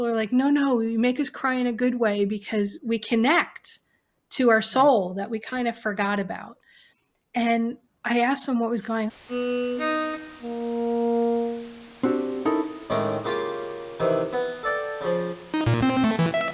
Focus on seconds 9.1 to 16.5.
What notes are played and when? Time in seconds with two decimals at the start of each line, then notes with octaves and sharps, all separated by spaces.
9.30 B3
9.79 D#4
10.42 A#3
12.03 C4 D4 F#4 G4
12.45 C#4 D#4 E4 A4 A#4
12.90 A2 D#3 G#3 C#4 A#4 D6
13.25 C#3 A#3 F4 G4
14.00 C3 D#3 E3
14.33 B3
14.63 A4 D5 G5
15.01 C#3 F3
15.54 D#4
15.66 A#2
15.82 C4
16.04 A3
16.19 E3
16.34 E5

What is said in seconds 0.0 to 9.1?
are like, no, no, you make us cry in a good way because we connect to our soul that we kind of forgot about. And I asked them what was going